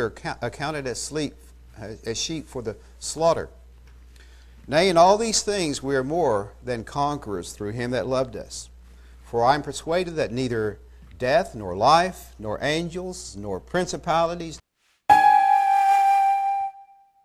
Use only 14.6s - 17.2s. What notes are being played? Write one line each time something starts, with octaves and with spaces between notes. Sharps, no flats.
G5 G#5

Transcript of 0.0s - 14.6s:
are accounted as sleep, uh, as sheep for the slaughter. Nay, in all these things we are more than conquerors through him that loved us. For I am persuaded that neither death, nor life, nor angels, nor principalities,